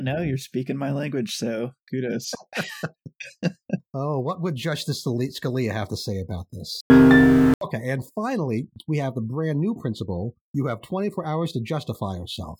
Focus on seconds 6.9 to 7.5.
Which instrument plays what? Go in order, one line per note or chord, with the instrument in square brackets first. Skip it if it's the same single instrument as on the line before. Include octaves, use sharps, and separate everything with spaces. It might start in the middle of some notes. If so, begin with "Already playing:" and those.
Already playing: [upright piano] F2 C3 D#3 G#6
A6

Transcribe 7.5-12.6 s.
Okay, and finally, we have the brand new principle. You have 24 hours to justify yourself.